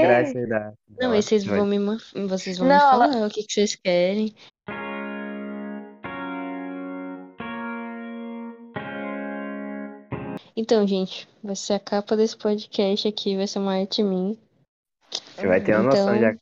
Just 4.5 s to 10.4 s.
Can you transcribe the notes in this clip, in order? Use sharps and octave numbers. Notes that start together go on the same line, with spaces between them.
G#3 C#4 F4 A#4 C#5
F#3 C#4 F4 A#4 C#5
A#3 F4 A#4 C#5
G#3 C#4 F4 C5
C#3 F3 G#3 C4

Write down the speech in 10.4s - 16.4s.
Então, gente, vai ser a capa desse podcast aqui, vai ser uma arte minha. Você vai ter uma noção Então- já.